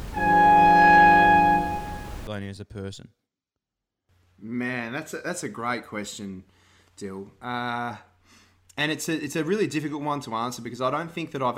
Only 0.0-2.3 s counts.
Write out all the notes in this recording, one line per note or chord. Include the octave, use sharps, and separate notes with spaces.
G2 F3 G#5